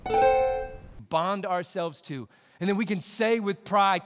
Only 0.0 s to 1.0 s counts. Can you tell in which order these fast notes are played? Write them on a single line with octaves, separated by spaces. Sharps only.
F#5 A4 G5 B4 C5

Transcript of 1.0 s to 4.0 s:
bond ourselves to. And then we can say with pride,